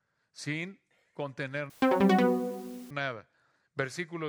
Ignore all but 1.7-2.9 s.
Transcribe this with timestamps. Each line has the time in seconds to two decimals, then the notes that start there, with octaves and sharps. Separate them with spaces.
1.82 C4
1.91 F#3
2.00 G3
2.09 F#4
2.19 B3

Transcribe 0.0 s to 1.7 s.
sin contener